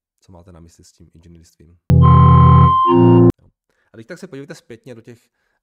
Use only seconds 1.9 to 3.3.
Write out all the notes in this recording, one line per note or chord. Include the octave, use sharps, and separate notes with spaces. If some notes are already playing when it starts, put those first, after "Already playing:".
Already playing: F2 C3 E3
C6
A#2 F3 C4 F4 A#5